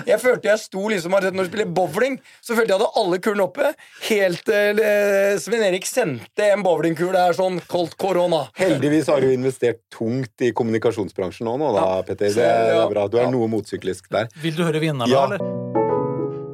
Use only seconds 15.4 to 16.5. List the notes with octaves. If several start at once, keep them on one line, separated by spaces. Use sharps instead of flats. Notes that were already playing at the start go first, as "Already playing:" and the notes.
Already playing: B2 F#3 B4 D5
B2
E3 A4 C#5
G#4 B4
C#3
E3 G#4